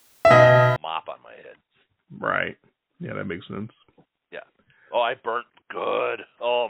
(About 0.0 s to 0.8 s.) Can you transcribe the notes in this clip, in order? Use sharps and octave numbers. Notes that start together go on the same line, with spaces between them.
E5
B2 D#5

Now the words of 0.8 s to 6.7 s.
mop on my head. right. Yeah, that makes sense. Yeah. Oh, I burnt good. Oh